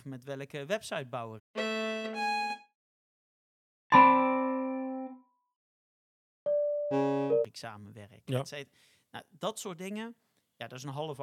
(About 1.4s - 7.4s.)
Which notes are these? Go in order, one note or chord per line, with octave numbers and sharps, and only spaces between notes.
A3 E5
G#5
C4 D5 A5 B5 C6
D5
C#3
A#4 D5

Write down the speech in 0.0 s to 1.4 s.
met welke websitebouwer